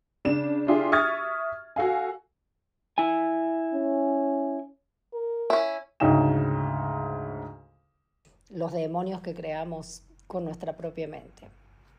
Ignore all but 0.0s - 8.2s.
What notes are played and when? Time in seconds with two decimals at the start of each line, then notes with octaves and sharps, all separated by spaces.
0.25 C#3 D4 E7
0.67 D4 E4 F4 G4 G#4
0.92 E5 C#6 D#6 F6 G#6 A6
1.76 F#4 A4 F5 G#5
2.98 E4 G#5
3.74 C#4
5.14 A#4
5.50 C#4 E4
6.00 D2 G#2 C#3 D#4 G5 E7